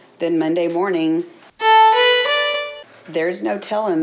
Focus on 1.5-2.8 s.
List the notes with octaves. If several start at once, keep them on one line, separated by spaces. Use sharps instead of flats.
A4
B4
D5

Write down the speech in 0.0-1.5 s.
then Monday morning,